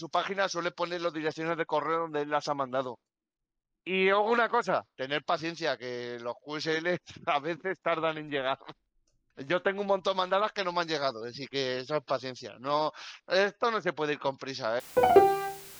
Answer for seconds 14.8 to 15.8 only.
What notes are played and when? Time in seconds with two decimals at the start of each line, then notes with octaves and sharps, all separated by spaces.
14.97 B4
15.03 F#5
15.09 F5
15.16 G4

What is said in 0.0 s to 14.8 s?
su página, suele poner las direcciones de correo donde las ha mandado. Y una cosa, tener paciencia, que los QSL a veces tardan en llegar. Yo tengo un montón mandadas que no me han llegado, así que eso es paciencia. No, esto no se puede ir con prisa,